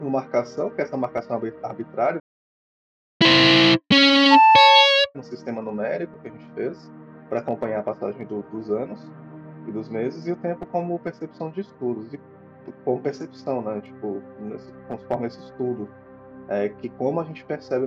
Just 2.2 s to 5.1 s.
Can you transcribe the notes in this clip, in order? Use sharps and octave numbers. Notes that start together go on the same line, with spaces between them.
E4 C5
C#4
A5
C#5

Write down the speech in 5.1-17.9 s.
no sistema numérico que a gente fez para acompanhar a passagem do, dos anos e dos meses, e o tempo como percepção de estudos, e como percepção, né? Tipo, nesse, conforme esse estudo, é, que como a gente percebe